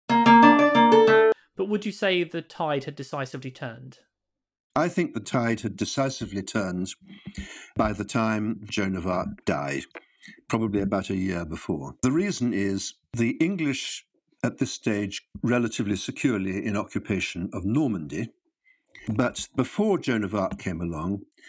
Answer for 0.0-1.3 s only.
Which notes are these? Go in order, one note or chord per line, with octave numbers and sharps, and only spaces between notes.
A#3
A#3
D4
D5
A#3
A4
A3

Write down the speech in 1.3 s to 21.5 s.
but would you say the tide had decisively turned? I think the tide had decisively turned by the time Joan of Arc died, probably about a year before. The reason is the English at this stage relatively securely in occupation of Normandy, but before Joan of Arc came along,